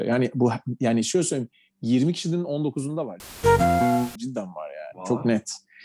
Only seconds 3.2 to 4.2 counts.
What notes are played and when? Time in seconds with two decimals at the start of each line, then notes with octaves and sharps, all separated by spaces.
3.44 F#1 A#4
3.60 F2 F5
3.81 B2